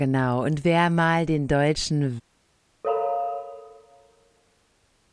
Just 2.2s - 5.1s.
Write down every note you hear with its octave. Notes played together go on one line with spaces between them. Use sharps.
A4 A#4 C#5 F5 A#5 B5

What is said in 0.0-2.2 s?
genau. Und wer mal den deutschen